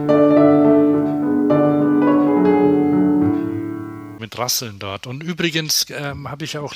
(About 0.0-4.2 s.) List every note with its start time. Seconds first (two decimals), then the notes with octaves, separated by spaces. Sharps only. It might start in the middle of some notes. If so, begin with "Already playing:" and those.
Already playing: D3
0.09 A3 D5
0.31 D5
0.36 D3 E5
0.64 A3
0.94 D3
1.22 G#3 B3
1.50 D3 D5
1.79 G#3 B3
2.02 B4
2.07 D3 C#5
2.27 G#4
2.36 F#3 A3
2.45 G#4
2.64 D3
2.92 F#3 A3
3.21 A2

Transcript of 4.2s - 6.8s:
mit Rasseln dort. Und übrigens ähm, habe ich auch